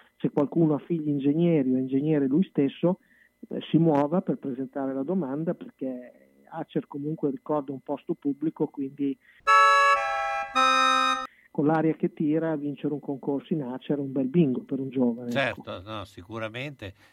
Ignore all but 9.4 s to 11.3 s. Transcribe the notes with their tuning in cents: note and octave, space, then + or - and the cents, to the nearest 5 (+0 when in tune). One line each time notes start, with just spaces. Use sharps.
A4 +0 C#5 +25 E6 +0
C#5 +0 E5 +0 G5 +40
C4 +0 D#6 +0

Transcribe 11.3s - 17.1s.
con l'aria che tira vincere un concorso in Acer è un bel bingo per un giovane. ecco. Certo, no, sicuramente